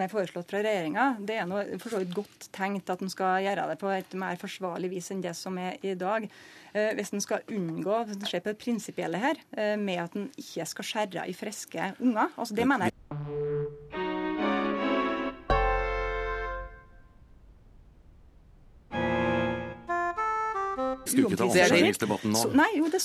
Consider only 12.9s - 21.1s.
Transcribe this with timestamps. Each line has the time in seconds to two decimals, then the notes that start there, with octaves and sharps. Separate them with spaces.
13.11 D3
13.28 A4
13.92 F#3 D#4 F#4
14.38 G#3 C#4 D#4 F4 D5 F#5
14.75 C4 C#4 E4 F#4 A4 C#5
15.50 F#1 F4 A4 C5 C#5 G5
18.91 E2 A#2 E3 F3 C5 G#5
19.89 F4
20.17 A4
20.54 G4
20.77 C4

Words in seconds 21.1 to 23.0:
jeg er uomtvistelig. Nei, jo, det er